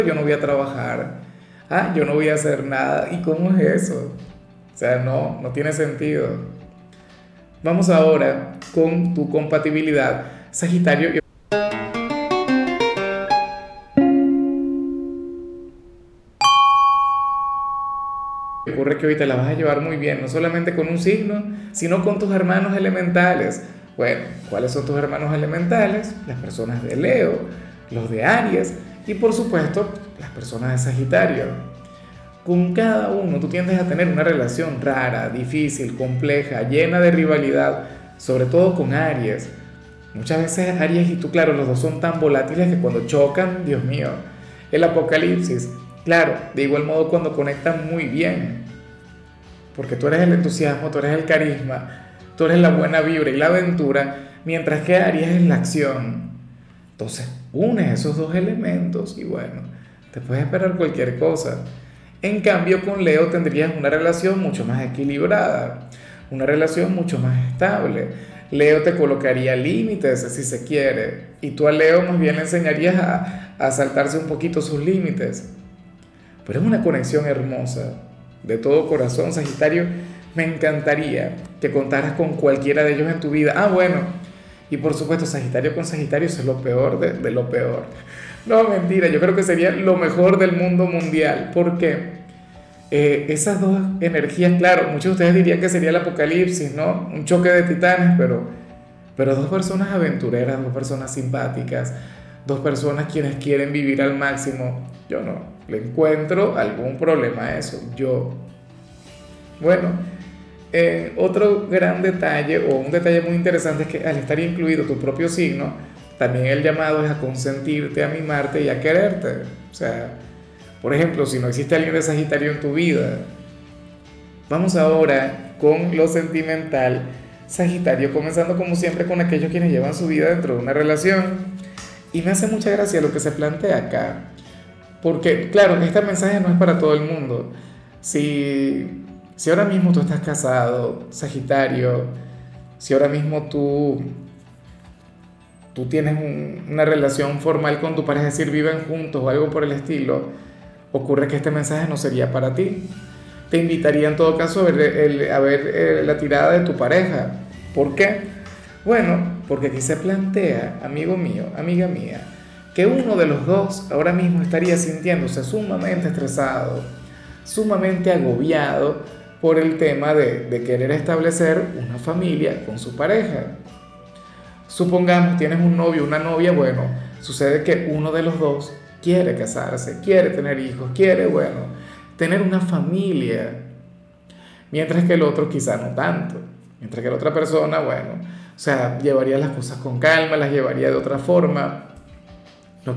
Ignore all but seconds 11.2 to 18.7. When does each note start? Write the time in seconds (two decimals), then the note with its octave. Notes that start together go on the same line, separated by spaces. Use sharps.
11.52 G#3
11.71 A2
11.94 A#3
12.10 D4
12.31 F#4
12.48 C4
12.67 F4
12.80 A#4
12.97 G3
13.30 G#5
13.97 C#4 F4
16.41 G#5 C#6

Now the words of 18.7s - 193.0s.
ocurre que hoy te la vas a llevar muy bien, no solamente con un signo, sino con tus hermanos elementales. Bueno, ¿cuáles son tus hermanos elementales? Las personas de Leo, los de Aries y por supuesto las personas de Sagitario. Con cada uno tú tiendes a tener una relación rara, difícil, compleja, llena de rivalidad, sobre todo con Aries. Muchas veces Aries y tú, claro, los dos son tan volátiles que cuando chocan, Dios mío, el apocalipsis. Claro, de igual modo cuando conectan muy bien, porque tú eres el entusiasmo, tú eres el carisma, tú eres la buena vibra y la aventura, mientras que Aries es la acción. Entonces, unes esos dos elementos y bueno, te puedes esperar cualquier cosa. En cambio, con Leo tendrías una relación mucho más equilibrada, una relación mucho más estable. Leo te colocaría límites si se quiere, y tú a Leo más bien le enseñarías a, a saltarse un poquito sus límites. Pero es una conexión hermosa, de todo corazón, Sagitario me encantaría que contaras con cualquiera de ellos en tu vida. Ah, bueno, y por supuesto, Sagitario con Sagitario es lo peor de, lo peor. No, mentira, yo creo que sería lo mejor del mundo mundial, porque eh, esas dos energías, claro, muchos de ustedes dirían que sería el apocalipsis, ¿no? Un choque de titanes, pero, pero dos personas aventureras, dos personas simpáticas, dos personas quienes quieren vivir al máximo. Yo no le encuentro algún problema a eso. Yo, bueno eh, otro gran detalle o un detalle muy interesante es que al estar incluido tu propio signo, también el llamado es a consentirte, a mimarte y a quererte. O sea, por ejemplo, si no existe alguien de Sagitario en tu vida, vamos ahora con lo sentimental. Sagitario, comenzando como siempre con aquellos quienes llevan su vida dentro de una relación. Y me hace mucha gracia lo que se plantea acá. Porque, claro, este mensaje no es para todo el mundo. Si si ahora mismo tú estás casado, Sagitario, si ahora mismo tú, tú tienes una relación formal con tu pareja, es decir, viven juntos o algo por el estilo, ocurre que este mensaje no sería para ti. Te invitaría en todo caso a ver, a ver eh, la tirada de tu pareja. ¿Por qué? Bueno, porque aquí se plantea, amigo mío, amiga mía, que uno de los dos ahora mismo estaría sintiéndose sumamente estresado, sumamente agobiado por el tema de, querer establecer una familia con su pareja. Supongamos tienes un novio, una novia, bueno, sucede que uno de los dos quiere casarse, quiere tener hijos, quiere, bueno, tener una familia, mientras que el otro quizá no tanto, mientras que la otra persona, bueno, o sea, llevaría las cosas con calma, las llevaría de otra forma. No